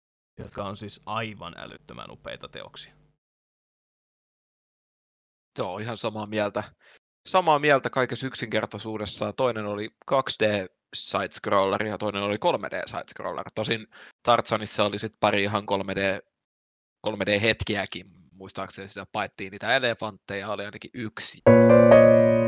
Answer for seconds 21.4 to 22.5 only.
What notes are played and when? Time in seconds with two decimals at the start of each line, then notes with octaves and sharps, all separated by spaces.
21.46 A#2 B4 C#5
21.69 C5 D5
21.91 C#5 D#5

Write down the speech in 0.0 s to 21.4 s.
jotka on siis aivan älyttömän upeita teoksia. Joo, ihan samaa mieltä. Samaa mieltä kaikessa yksinkertaisuudessaan. Toinen oli 2D side-scroller ja toinen oli 3D side-scroller. Tosin Tarzanissa oli sitten pari ihan 3D, 3D-hetkiäkin. Muistaakseni sitä paettiin niitä elefantteja, oli ainakin yksi.